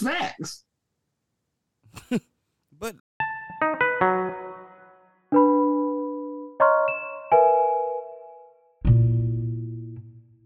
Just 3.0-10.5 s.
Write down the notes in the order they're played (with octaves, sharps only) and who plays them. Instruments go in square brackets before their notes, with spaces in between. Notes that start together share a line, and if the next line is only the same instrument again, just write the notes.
[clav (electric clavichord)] A5
D#4
B4
F#3
[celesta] D4 B4 B5
C#5 D#5 A#5 C6 C#6 F6
E7
A#4 B4 E5 G#5
[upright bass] A#2 E4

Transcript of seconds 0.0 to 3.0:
facts. but